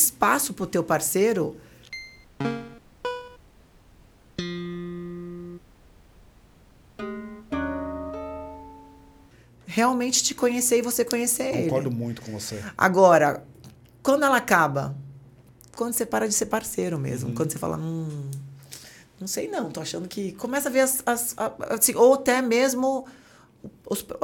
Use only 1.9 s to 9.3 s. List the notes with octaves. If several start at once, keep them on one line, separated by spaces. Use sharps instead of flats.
C7
C#3 A#3
B4
F3
G#3 A3 G4
D#2 F#3 C#4 D4 D5 D#5
A4